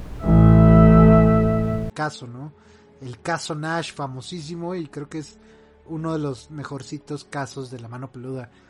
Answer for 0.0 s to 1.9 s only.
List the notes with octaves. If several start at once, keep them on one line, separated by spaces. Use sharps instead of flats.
A1 A3 E5